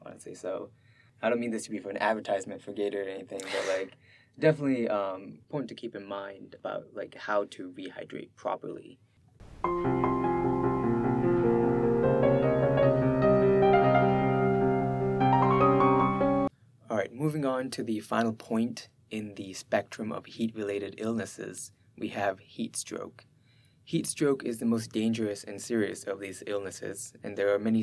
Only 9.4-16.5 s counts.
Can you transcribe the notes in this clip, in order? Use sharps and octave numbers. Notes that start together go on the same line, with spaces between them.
F3 C6
C2
C2 C6
F3 G#5
C2
C2
A#2
C2
F3
A#3
C3
A#3
C#2 C5
C3 C#5
A#3 D#5
C#2 C#5
C#5
C3 D#5
C3
G3 D#5
G3
G3 G5
F5
C3 D#5
F5
G3
C3
G3
C3
C3
G3
C3 G5
A#5
G3 C6
C#6
C#4 D#6
C3 C#6
G3 C#6
C#4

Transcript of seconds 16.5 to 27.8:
All right, moving on to the final point in the spectrum of heat-related illnesses, we have heat stroke. Heat stroke is the most dangerous and serious of these illnesses, and there are many